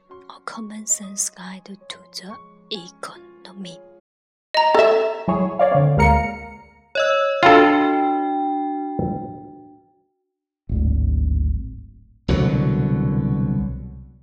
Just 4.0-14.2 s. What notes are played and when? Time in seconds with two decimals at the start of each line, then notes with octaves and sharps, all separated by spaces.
4.54 D#5 A#5
4.74 A4 E5
5.28 F#3 E4 G#4 C#5
5.59 C#5 D5 F5
5.72 D3 C4
5.97 D2 G#3 A#3 F5 A#5 C#7
6.95 C#5 D#5 E6
7.43 D4 F4 F#4 A4 G5
10.69 D1 G#1
12.28 C2 B2 D3 F#3